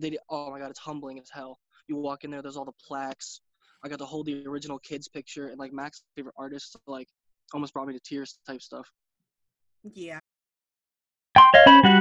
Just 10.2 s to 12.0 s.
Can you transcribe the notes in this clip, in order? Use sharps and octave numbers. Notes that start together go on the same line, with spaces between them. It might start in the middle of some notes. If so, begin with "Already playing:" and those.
G5 C6
C#5 D#5 F5
C#4 C5 B5
G3 F#4 F#5